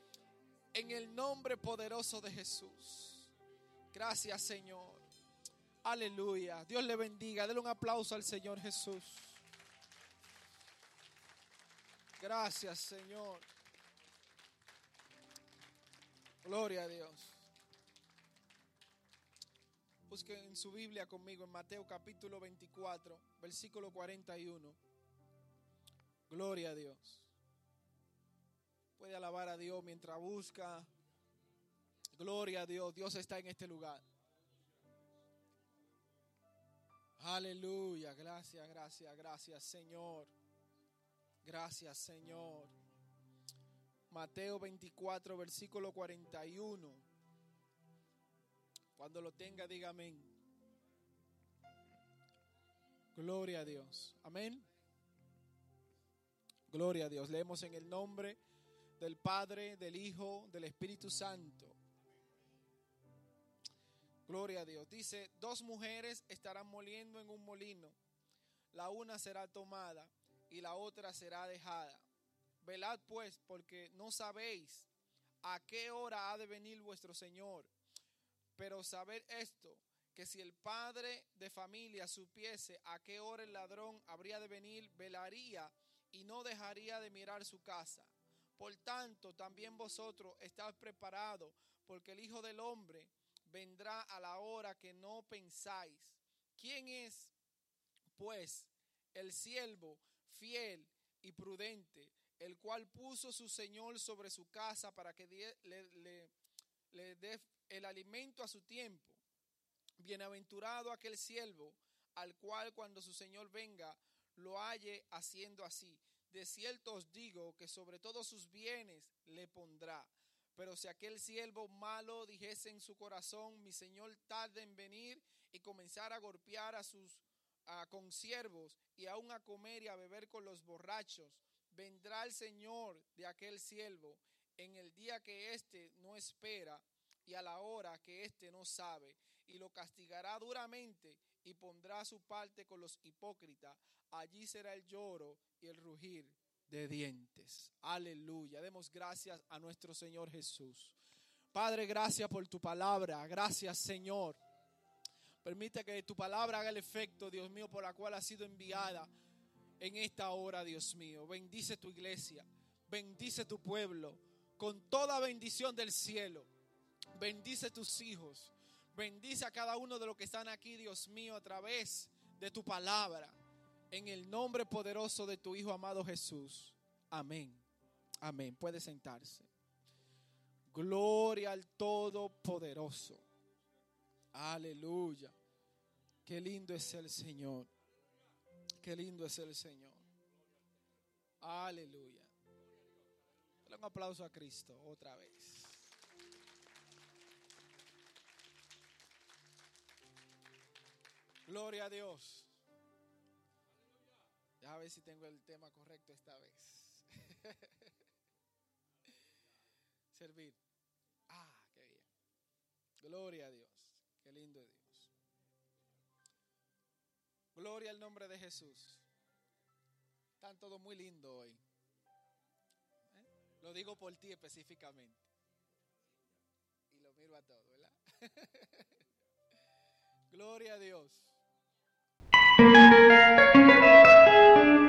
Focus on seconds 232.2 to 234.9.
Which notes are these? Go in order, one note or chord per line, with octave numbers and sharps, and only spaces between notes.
B5
A#3
G#5
A#4
F5
C#5
C#4
B4
E5
E5
G#4
D4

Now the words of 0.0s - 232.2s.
En el nombre poderoso de Jesús. Gracias Señor. Aleluya. Dios le bendiga. Dele un aplauso al Señor Jesús. Gracias Señor. Gloria a Dios. Busquen en su Biblia conmigo en Mateo capítulo 24, versículo 41. Gloria a Dios. Puede alabar a Dios mientras busca. Gloria a Dios. Dios está en este lugar. Aleluya. Gracias, gracias, gracias Señor. Gracias Señor. Mateo 24, versículo 41. Cuando lo tenga, diga amén. Gloria a Dios. Amén. Gloria a Dios. Leemos en el nombre del Padre, del Hijo, del Espíritu Santo. Gloria a Dios. Dice, dos mujeres estarán moliendo en un molino. La una será tomada y la otra será dejada. Velad pues, porque no sabéis a qué hora ha de venir vuestro Señor. Pero saber esto, que si el padre de familia supiese a qué hora el ladrón habría de venir, velaría y no dejaría de mirar su casa. Por tanto, también vosotros estad preparados, porque el Hijo del Hombre vendrá a la hora que no pensáis. ¿Quién es, pues, el siervo fiel y prudente? El cual puso su Señor sobre su casa para que le, dé el alimento a su tiempo. Bienaventurado aquel siervo al cual cuando su Señor venga lo halle haciendo así. De cierto os digo que sobre todos sus bienes le pondrá. Pero si aquel siervo malo dijese en su corazón, mi Señor tarde en venir y comenzar a golpear a sus a consiervos y aún a comer y a beber con los borrachos, vendrá el Señor de aquel siervo en el día que éste no espera y a la hora que éste no sabe, y lo castigará duramente y pondrá su parte con los hipócritas. Allí será el lloro y el rugir de dientes. Aleluya. Demos gracias a nuestro Señor Jesús. Padre, gracias por tu palabra. Gracias, Señor. Permite que tu palabra haga el efecto, Dios mío, por la cual ha sido enviada en esta hora, Dios mío. Bendice tu iglesia. Bendice tu pueblo con toda bendición del cielo. Bendice tus hijos. Bendice a cada uno de los que están aquí, Dios mío, a través de tu palabra. En el nombre poderoso de tu Hijo amado Jesús. Amén. Amén. Puede sentarse. Gloria al Todopoderoso. Aleluya. Qué lindo es el Señor. Qué lindo es el Señor. Aleluya. Dale un aplauso a Cristo otra vez. Gloria a Dios. Déjame ver si tengo el tema correcto esta vez. Servir. Ah, qué bien. Gloria a Dios. Qué lindo es Dios. Gloria al nombre de Jesús. Están todos muy lindos hoy. ¿Eh? Lo digo por ti específicamente. Y lo miro a todos, ¿verdad? Gloria a Dios.